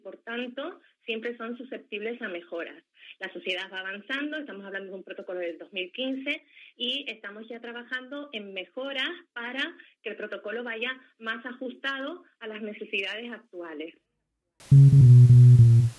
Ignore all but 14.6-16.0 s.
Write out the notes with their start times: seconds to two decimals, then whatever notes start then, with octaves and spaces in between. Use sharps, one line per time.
14.72 C#3
14.92 C#3
15.01 B2
15.29 B2
15.59 A#2